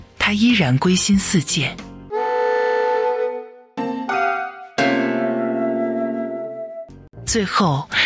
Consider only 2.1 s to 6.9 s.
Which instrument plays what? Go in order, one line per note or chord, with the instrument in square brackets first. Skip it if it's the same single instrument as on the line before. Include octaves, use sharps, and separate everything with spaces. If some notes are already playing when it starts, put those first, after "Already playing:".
[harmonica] B3 A4
[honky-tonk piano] A#3 C4 A5
[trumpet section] G4 F5 [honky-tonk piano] F#5 D#6 D#7
[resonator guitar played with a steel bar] C3 A3 [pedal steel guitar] A#3 [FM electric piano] C#4 F4 [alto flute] E5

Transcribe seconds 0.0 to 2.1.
她依然归心似箭。